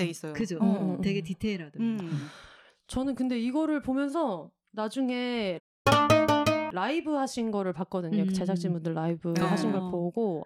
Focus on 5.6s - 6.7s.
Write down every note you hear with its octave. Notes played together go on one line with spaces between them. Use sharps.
C#4
D4
D#4
D4
D#4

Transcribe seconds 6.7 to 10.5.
라이브 하신 거를 봤거든요. 음. 그 제작진분들 라이브 네. 하신 걸 어. 보고